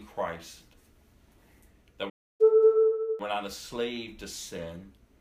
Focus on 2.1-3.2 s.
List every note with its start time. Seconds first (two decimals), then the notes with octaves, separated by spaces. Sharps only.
2.41 A4
2.63 A4